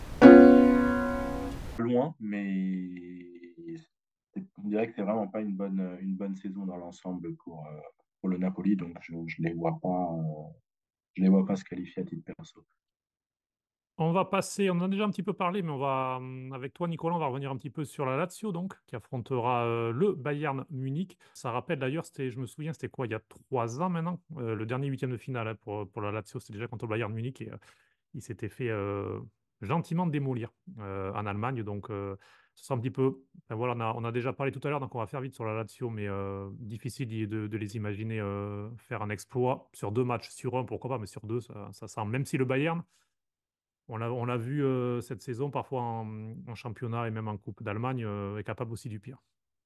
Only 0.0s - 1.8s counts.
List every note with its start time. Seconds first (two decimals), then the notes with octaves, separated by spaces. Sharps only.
0.22 B3 C#4 F4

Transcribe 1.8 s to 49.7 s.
loin, mais on dirait que c'est vraiment pas une bonne, une bonne saison dans l'ensemble pour, pour le Napoli. Donc, je ne les les vois pas se qualifier à titre perso. On va passer, on en a déjà un petit peu parlé, mais on va, hum, avec toi, Nicolas, on va revenir un petit peu sur la Lazio, donc, qui affrontera euh, le Bayern Munich. Ça rappelle d'ailleurs, je me souviens, c'était quoi, il y a trois ans maintenant, euh, le dernier huitième de finale hein, pour, pour la Lazio, c'était déjà contre le Bayern Munich et euh, il s'était fait gentiment démolir en Allemagne. Donc, ce sera un petit peu, ben voilà, on a, on a, déjà parlé tout à l'heure, donc on va faire vite sur la Lazio, mais difficile de, les imaginer faire un exploit sur deux matchs, sur un, pourquoi pas, mais sur deux, ça, ça semble, même si le Bayern on l'a vu euh, cette saison, parfois en, championnat et même en Coupe d'Allemagne, euh, est capable aussi du pire.